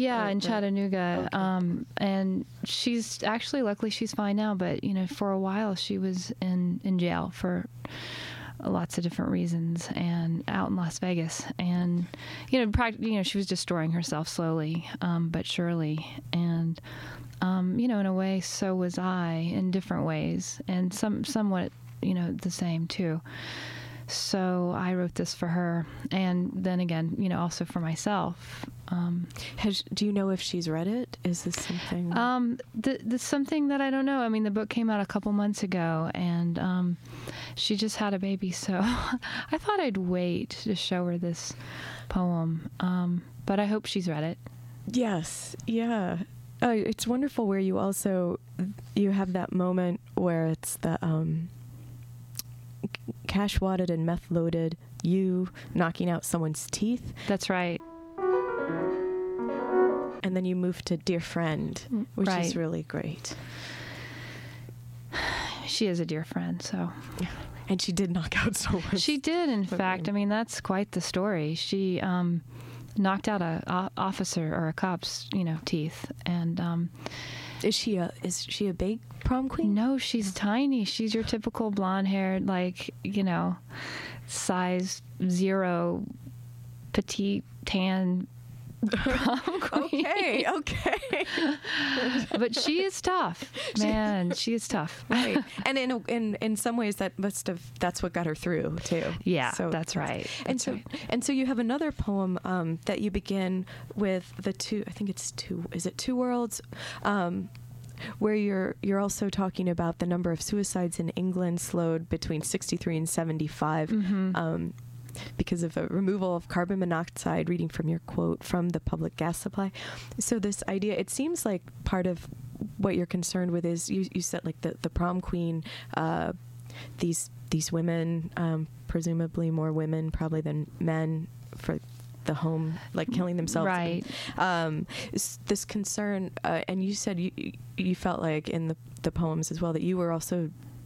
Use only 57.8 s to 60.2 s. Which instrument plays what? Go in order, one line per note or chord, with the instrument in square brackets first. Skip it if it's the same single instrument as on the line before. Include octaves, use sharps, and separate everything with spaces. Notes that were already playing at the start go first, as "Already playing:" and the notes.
Already playing: [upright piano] E4
[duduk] F#4 [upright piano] G4
[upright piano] B4
A#4
C#4
E3
F#3
A#3
C#4
B3
[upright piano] C#4 [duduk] F#4
[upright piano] B3
D4
C#4